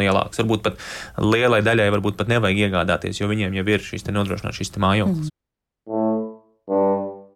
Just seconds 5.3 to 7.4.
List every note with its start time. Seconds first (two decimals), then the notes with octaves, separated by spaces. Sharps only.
5.88 A2
6.69 G2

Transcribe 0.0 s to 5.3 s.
lielāks. Varbūt pat lielai daļai varbūt pat nevajag iegādāties, jo viņiem jau ir šīs nodrošināts šis mājoklis.